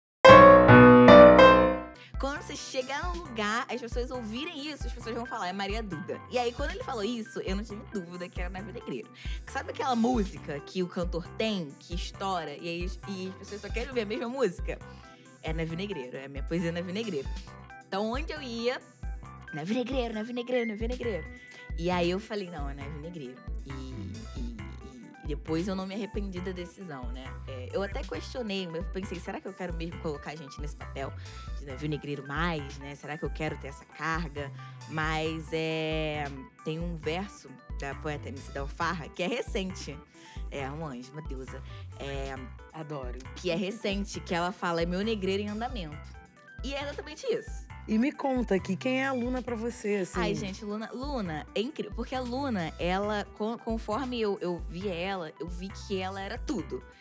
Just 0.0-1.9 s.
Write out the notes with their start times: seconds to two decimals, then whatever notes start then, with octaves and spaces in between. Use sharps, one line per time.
0.25 C5
0.29 B1 C#5
0.68 B2
1.08 B1 D5
1.39 C5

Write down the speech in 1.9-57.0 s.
Quando você chegar num lugar, as pessoas ouvirem isso, as pessoas vão falar, é Maria Duda. E aí, quando ele falou isso, eu não tive dúvida que era Navio Negreiro. Sabe aquela música que o cantor tem, que estoura, e, aí, e as pessoas só querem ouvir a mesma música? É Navio Negreiro, é a minha poesia Navio Negreiro. Então, onde eu ia, Navio Negreiro, Navio Negreiro, Navio Negreiro. E aí eu falei, não, é neve negreiro. E, e, e, depois eu não me arrependi da decisão, né? É, eu até questionei, eu pensei, será que eu quero mesmo colocar a gente nesse papel de navio negreiro mais, né? Será que eu quero ter essa carga? Mas é, tem um verso da poeta MC Dalfarra que é recente. É um anjo, uma deusa. É, Adoro. Que é recente, que ela fala, é meu negreiro em andamento. E é exatamente isso. E me conta aqui, quem é a Luna para você, assim? Ai, gente, Luna, Luna é incrível. Porque a Luna, ela, conforme eu, eu vi ela, eu vi que ela era tudo.